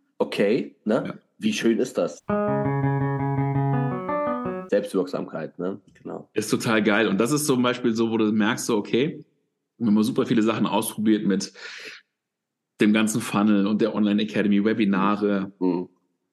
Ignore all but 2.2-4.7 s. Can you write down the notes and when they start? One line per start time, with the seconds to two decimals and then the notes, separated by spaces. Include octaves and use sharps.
2.30 G#3
2.48 C#3
2.65 C#3
2.83 C#3
3.01 C#3
3.19 C#3
3.38 C#3
3.55 C#3
3.73 B3
3.91 F#3
4.09 D4
4.27 B3
4.45 F#3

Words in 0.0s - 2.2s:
Okay, ne? Ja. Wie schön ist das?